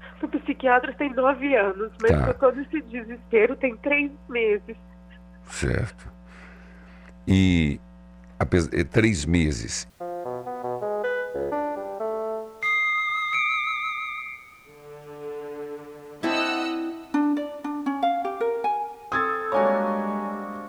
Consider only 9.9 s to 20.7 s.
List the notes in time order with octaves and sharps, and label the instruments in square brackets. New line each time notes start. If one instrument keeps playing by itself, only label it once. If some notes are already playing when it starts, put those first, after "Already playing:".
[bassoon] F3
B2
B3
B2
G#3
B4
C#2
D4
G3
A3
[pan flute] D#6 [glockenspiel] C7
[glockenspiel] C#7 D7
[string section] D3
[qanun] C4 D4 E4 [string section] D#5 F#5 E6
[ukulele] D4
D5
D4
C#4
F5
G4
A#4
G#5
[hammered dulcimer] C4 A4 [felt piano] D#6 G#6 A6
[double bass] G3 G#3 [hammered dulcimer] A#3 D4 F#4 [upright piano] C#5 G#5